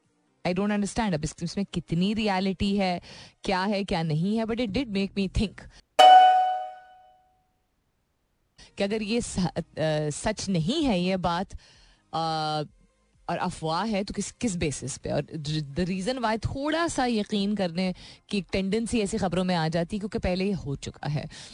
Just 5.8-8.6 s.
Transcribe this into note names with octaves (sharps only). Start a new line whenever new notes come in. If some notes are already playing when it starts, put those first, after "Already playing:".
D#5 F#5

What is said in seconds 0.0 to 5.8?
I don't understand अब इसमें कितनी रियलिटी है, क्या है, क्या नहीं है? But it did make me think